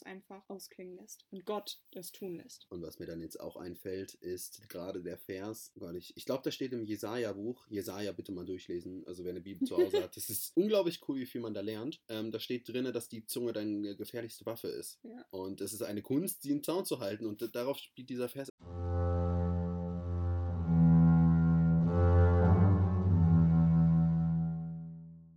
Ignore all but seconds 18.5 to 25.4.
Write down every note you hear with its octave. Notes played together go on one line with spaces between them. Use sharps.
F2
F2
E2
F2
G2
F#2
E2